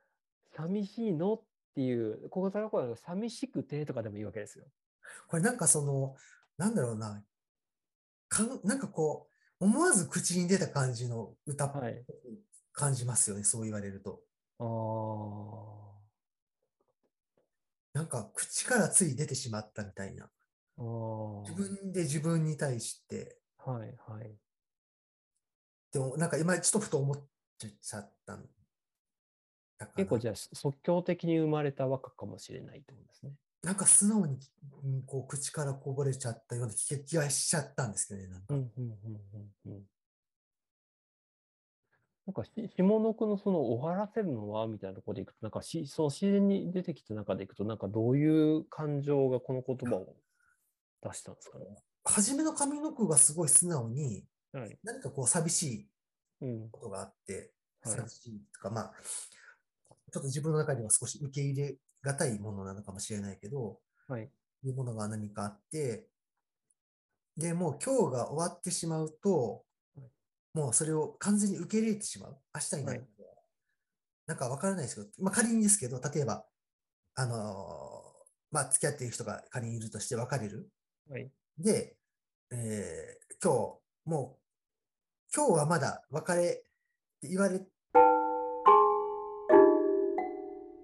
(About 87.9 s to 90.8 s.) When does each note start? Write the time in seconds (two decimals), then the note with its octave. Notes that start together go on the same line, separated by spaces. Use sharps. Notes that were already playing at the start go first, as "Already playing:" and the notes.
87.95 D#4 B4 G5 A5
88.65 G#4 G#5 A5 C6 E6
89.49 D4 D#4 F4 G4 G#4 D#5
90.18 F#5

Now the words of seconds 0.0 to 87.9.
寂しいの？っていう、ここからこう寂しくてとかでもいいわけですよ。これなんかその、なんだろうな、かん、なんかこう、思わず口に出た感じの歌っぽはい。く感じますよね、そう言われると。ああ。なんか口からつい出てしまったみたいな。自分で自分に対して、はい、はい。でもなんか今ちょっとふと思っちゃったん。結構じゃあ即興的に生まれた和歌かもしれないってことですね。なんか素直に、うんこう口からこぼれちゃったような気気がしちゃったんですけどね、なんか。うん、うん、うん、うん、うん。なんかし、下の句のその終わらせるのはみたいなところでいくと、なんかし、その自然に出てきた中でいくと、なんかどういう感情がこの言葉を出したんですかね？初めの上の句がすごい素直に、はい。何かこう寂しいうん。ことがあって、はい寂しいとか、まあ、ちょっと自分の中では少し受け入れがたいものなのかもしれないけど、はい。いうものが何かあって、で、もう今日が終わってしまうとはい、もうそれを完全に受け入れてしまう。明日になるまでは。なんかわからないですけど、まあ仮にですけど、例えば、あのーまあ付き合っている人が仮にいるとして別れる。はい。で、えー今日、もう、今日はまだ別れって言われ